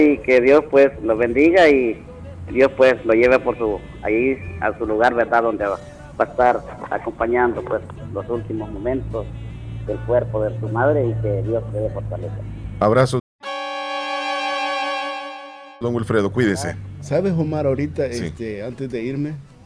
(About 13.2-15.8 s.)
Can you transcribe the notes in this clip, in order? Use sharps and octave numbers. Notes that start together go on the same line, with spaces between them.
D4 C#5 G5 G#5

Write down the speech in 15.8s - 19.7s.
don Wilfredo, cuídese. ¿Sabes, Omar, ahorita, Sí. este, antes de irme,